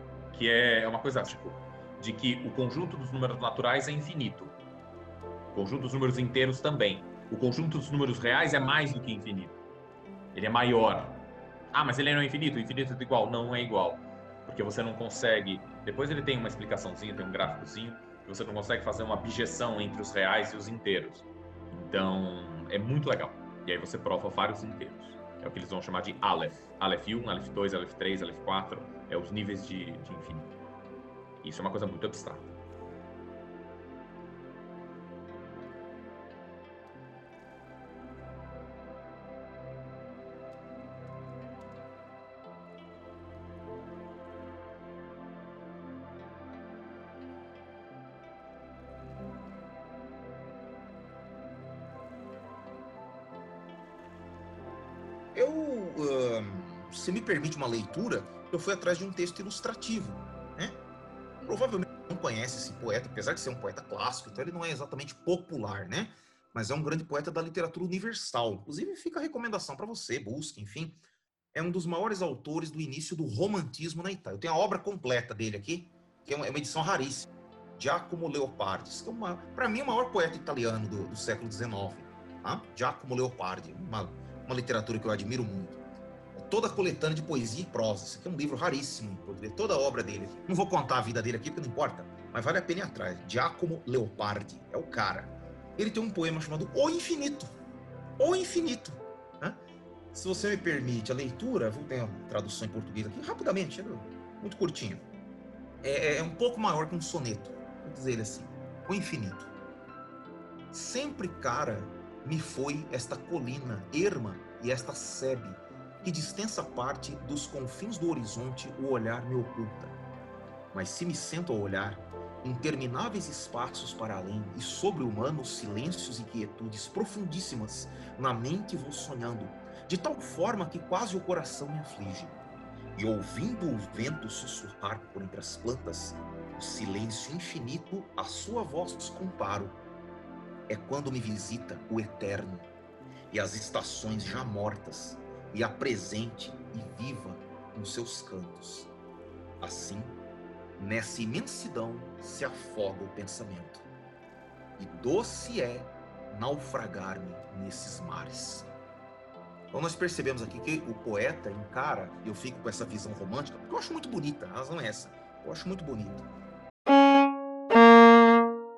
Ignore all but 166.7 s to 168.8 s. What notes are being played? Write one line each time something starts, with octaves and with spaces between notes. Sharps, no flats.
C#4
A#3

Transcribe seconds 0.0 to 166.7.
que é uma coisa tipo de que o conjunto dos números naturais é infinito, o conjunto dos números inteiros também. O conjunto dos números reais é mais do que infinito. Ele é maior. Ah, mas ele não é infinito. O infinito é igual. Não é igual. Porque você não consegue. Depois ele tem uma explicaçãozinha, tem um gráficozinho. Você não consegue fazer uma objeção entre os reais e os inteiros. Então, é muito legal. E aí você prova vários inteiros. É o que eles vão chamar de Aleph. Aleph 1, Aleph 2, Aleph 3, Aleph 4. É os níveis de, de infinito. Isso é uma coisa muito abstrata. Permite uma leitura, eu fui atrás de um texto ilustrativo, né? Provavelmente não conhece esse poeta, apesar de ser um poeta clássico, então ele não é exatamente popular, né? Mas é um grande poeta da literatura universal. Inclusive, fica a recomendação para você, busque, enfim. É um dos maiores autores do início do romantismo na Itália. Eu tenho a obra completa dele aqui, que é uma, é uma edição raríssima. Giacomo Leopardi, que é, para mim, o maior poeta italiano do, do século XIX. Tá? Giacomo Leopardi, uma, uma literatura que eu admiro muito toda a coletânea de poesia e prosa. Isso aqui é um livro raríssimo toda a obra dele. Não vou contar a vida dele aqui, porque não importa, mas vale a pena ir atrás. Giacomo Leopardi é o cara. Ele tem um poema chamado O Infinito. O Infinito. Né? Se você me permite a leitura, vou ter uma tradução em português aqui, rapidamente, é muito curtinho. É, é, é um pouco maior que um soneto, vou dizer ele assim. O Infinito. Sempre cara me foi esta colina erma e esta sebe que de extensa parte dos confins do horizonte o olhar me oculta. Mas se me sento a olhar, intermináveis espaços para além e sobre-humanos silêncios e quietudes profundíssimas na mente vou sonhando, de tal forma que quase o coração me aflige. E ouvindo o vento sussurrar por entre as plantas, o silêncio infinito a sua voz comparo. É quando me visita o eterno e as estações já mortas e a presente e viva nos seus cantos. Assim, nessa imensidão se afoga o pensamento, e doce é naufragar-me nesses mares. Então nós percebemos aqui que o poeta encara, eu fico com essa visão romântica, porque eu acho muito bonita, a razão é essa, eu acho muito bonito.